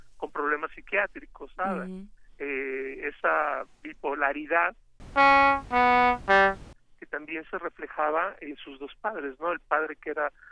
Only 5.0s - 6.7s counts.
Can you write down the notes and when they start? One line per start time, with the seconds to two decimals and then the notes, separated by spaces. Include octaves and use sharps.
5.16 C#4
5.72 B3
6.29 G3